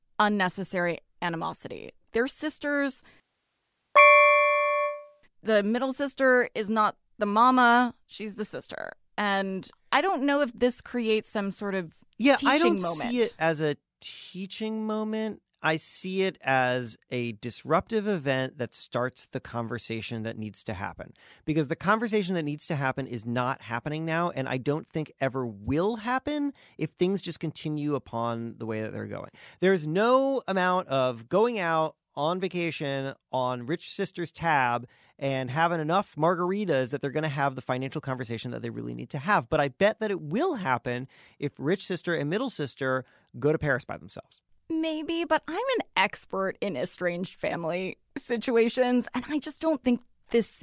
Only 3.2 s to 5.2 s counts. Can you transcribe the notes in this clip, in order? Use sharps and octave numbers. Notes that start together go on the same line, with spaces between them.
D5 C#6 C7 D7